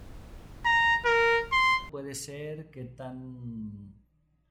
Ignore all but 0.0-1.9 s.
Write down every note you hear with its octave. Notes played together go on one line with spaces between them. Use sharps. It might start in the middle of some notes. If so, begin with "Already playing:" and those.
A#5
A#4
C6